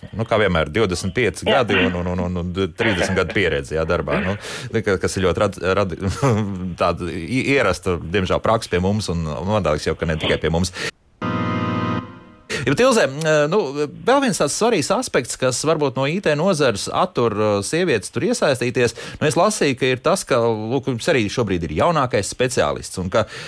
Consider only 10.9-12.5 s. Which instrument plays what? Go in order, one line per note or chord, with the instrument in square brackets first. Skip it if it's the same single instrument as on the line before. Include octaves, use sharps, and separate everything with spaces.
[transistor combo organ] G2 A#2 F3 B3 C4 D#4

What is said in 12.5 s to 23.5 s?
Bet, Ilzē, nu, vēl viens tāds svarīgs aspekts, kas varbūt no IT nozares attur sievietes tur iesaistīties, nu, es lasīju, ka ir tas, ka, lūk, jums arī šobrīd ir jaunākais speciālists, un ka,